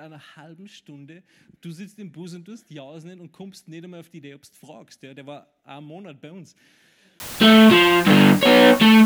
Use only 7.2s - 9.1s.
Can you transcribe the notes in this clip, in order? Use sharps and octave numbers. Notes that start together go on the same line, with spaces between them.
A3
F3
G2 D3
B3 C#5
A3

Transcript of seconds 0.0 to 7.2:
einer halben Stunde. Du sitzt im Bus und tust Jausen und kommst nicht einmal auf die Idee, ob du fragst. Ja, der war einen Monat bei uns.